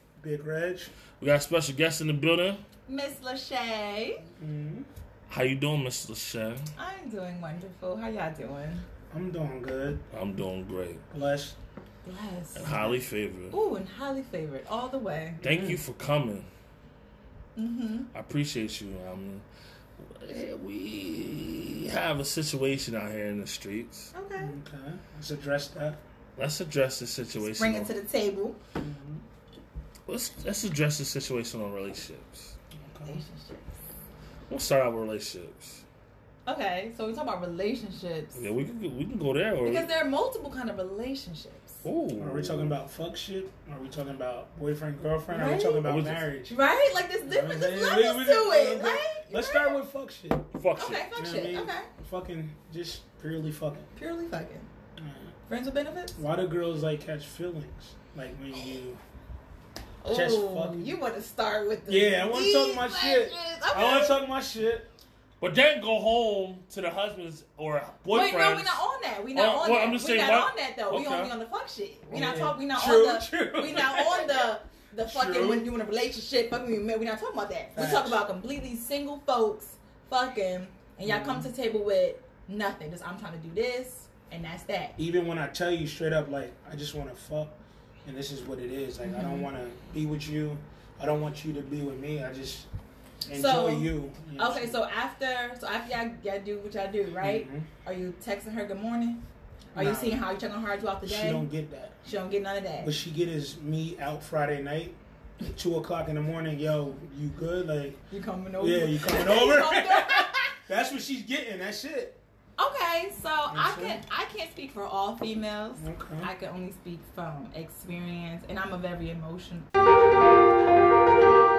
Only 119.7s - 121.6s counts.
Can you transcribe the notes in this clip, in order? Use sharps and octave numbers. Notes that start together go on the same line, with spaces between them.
G4
A#4
A#4
G4
F4
G4
F4
G4
A#4
A#4
G4